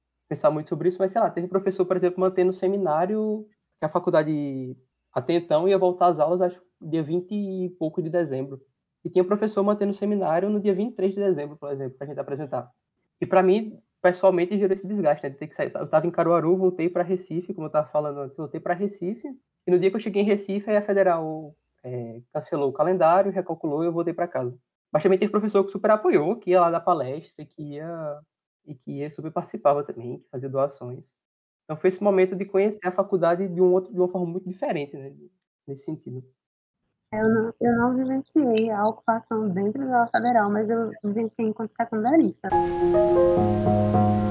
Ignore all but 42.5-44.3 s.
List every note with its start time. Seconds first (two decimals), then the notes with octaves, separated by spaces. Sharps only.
42.52 F3 G#5
42.81 F3
42.94 D#5
43.09 F3
43.16 C5
43.37 G#2
43.66 G#2
43.94 G#2